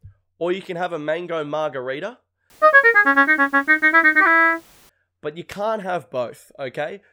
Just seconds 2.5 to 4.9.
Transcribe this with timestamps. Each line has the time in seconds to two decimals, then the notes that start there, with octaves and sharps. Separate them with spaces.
2.62 D#5
2.73 C#5
2.84 A#4
2.95 G#4
3.06 C#4
3.17 C#4
3.28 D#4
3.39 C#4
3.53 C#4
3.68 D#4
3.82 D#4
3.94 E4
4.04 D#4
4.15 D#4
4.21 G4
4.26 E4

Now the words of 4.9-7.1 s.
but you can't have both, okay?